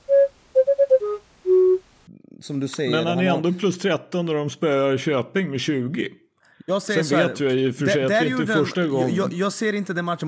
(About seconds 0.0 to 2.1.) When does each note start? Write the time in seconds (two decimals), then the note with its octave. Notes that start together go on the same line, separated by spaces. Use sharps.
0.10 C#5
0.55 C5
0.67 C#5
0.78 C#5
0.90 C5
1.01 G#4
1.46 F#4